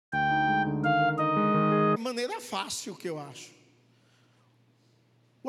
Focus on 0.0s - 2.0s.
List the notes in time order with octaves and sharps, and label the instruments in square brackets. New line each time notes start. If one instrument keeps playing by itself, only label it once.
[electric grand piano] D2 [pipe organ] G5
[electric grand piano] D#4
G#3
D3
[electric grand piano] D#3 [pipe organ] F5
[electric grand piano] A#4
[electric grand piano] D#4 [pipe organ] D#5
[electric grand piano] G#3
D#3
G#4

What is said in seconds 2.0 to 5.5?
maneira fácil que eu acho. O